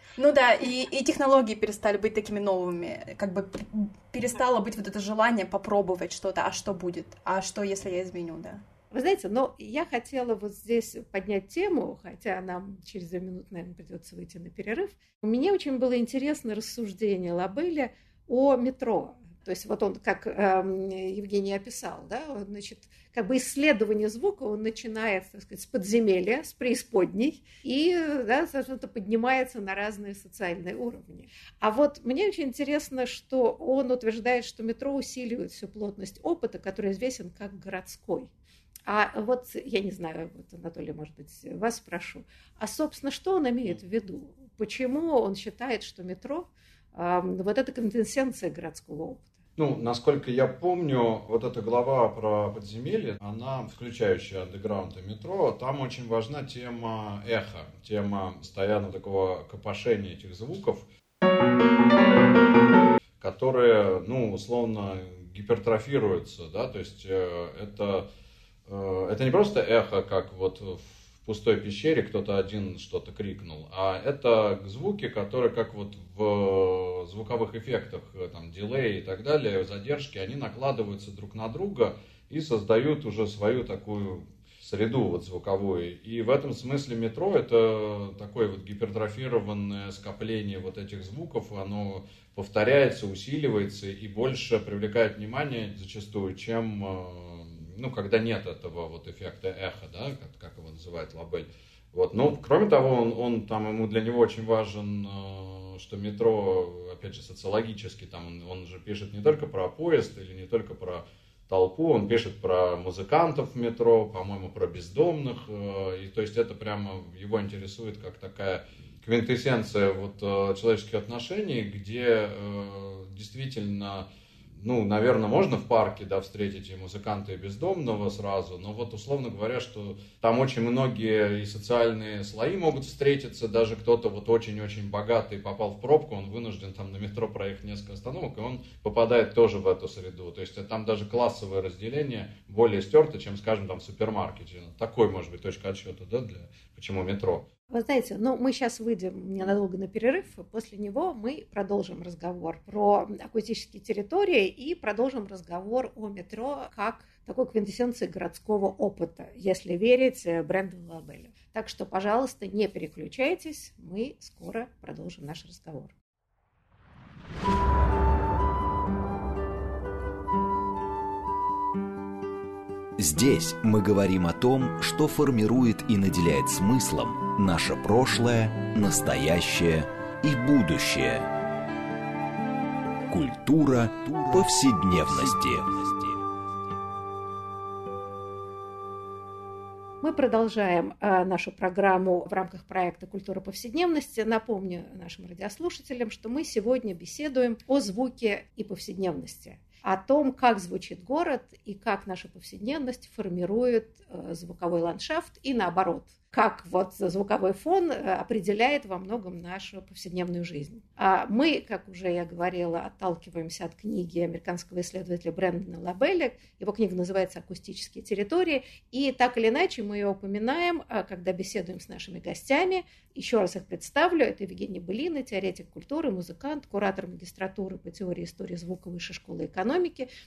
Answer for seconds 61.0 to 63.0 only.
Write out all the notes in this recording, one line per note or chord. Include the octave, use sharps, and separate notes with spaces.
F#3 C#5
B2
A#3
B2
D5
G3 C#5
B4
B2 C5
A#3 A#4
B2 A#4
A#4
F#3 A4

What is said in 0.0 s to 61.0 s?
Ну да, и, и технологии перестали быть такими новыми, как бы перестало быть вот это желание попробовать что-то, а что будет, а что, если я изменю, да. Вы знаете, но я хотела вот здесь поднять тему, хотя нам через две минуты, наверное, придется выйти на перерыв. Мне очень было интересно рассуждение Лабеля о метро. То есть вот он, как э, Евгений описал, да, значит, как бы исследование звука, он начинает, так сказать, с подземелья, с преисподней, и, да, соответственно, поднимается на разные социальные уровни. А вот мне очень интересно, что он утверждает, что метро усиливает всю плотность опыта, который известен как городской. А вот, я не знаю, вот, Анатолий, может быть, вас спрошу, а, собственно, что он имеет в виду? Почему он считает, что метро вот это квинтэссенция городского опыта? Ну, насколько я помню, вот эта глава про подземелье, она, включающая андеграунд и метро, там очень важна тема эха, тема постоянно такого копошения этих звуков,